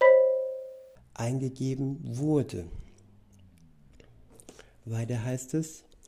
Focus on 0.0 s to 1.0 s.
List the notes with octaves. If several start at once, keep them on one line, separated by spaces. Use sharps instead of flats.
C5 C#5 D#5 B5 B6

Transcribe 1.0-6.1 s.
eingegeben wurde. Weiter heißt es,